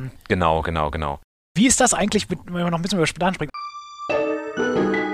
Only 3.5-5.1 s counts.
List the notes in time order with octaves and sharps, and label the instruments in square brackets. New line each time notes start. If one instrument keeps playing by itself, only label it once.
[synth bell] D6
[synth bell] D#4 A4 [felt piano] D5 E7
[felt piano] B3 G4 A4 [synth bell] F#6
[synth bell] G3 D#4 G#4 [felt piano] F4 F#4 A4
[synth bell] G#5 [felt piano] B6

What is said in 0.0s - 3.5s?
Richtig. Genau, genau, genau. Wie ist das eigentlich, wenn wir noch ein bisschen über Daten sprechen?